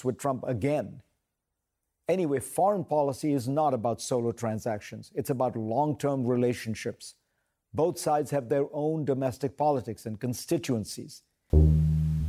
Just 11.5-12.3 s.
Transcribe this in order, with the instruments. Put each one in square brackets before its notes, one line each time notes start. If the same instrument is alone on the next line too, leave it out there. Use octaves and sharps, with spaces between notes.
[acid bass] D#2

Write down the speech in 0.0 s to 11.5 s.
with Trump again. Anyway, foreign policy is not about solo transactions, it's about long term relationships. Both sides have their own domestic politics and constituencies.